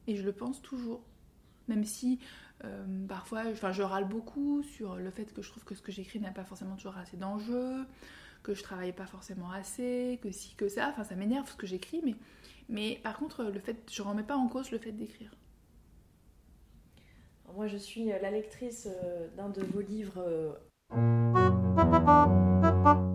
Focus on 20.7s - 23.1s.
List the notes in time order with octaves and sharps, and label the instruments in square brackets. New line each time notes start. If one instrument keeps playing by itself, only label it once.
[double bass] A#2
[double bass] F#2 [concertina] F#4
[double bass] E2 [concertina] E4
[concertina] E4
D4
[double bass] F#2
[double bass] F#2 [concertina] E4
[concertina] D4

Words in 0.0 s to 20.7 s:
Et je le pense toujours. Même si euh, parfois, enfin, je râle beaucoup sur le fait que je trouve que ce que j'écris n'a pas forcément toujours assez d'enjeux que je travaillais pas forcément assez, que si, que ça. Enfin, ça m'énerve ce que j'écris, mais, mais par contre, le fait, je remets pas en cause le fait d'écrire. Moi, je suis la lectrice euh, d'un de vos livres euh,